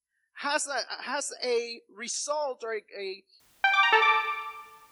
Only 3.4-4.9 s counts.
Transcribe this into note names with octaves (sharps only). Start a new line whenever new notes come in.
G5
D6
A#5
A4
D6